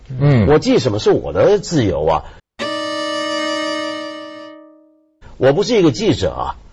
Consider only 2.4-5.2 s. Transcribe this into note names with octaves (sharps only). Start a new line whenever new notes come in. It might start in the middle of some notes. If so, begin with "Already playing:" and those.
D#4 D5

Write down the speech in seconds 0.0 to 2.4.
嗯，我记什么是我的自由啊，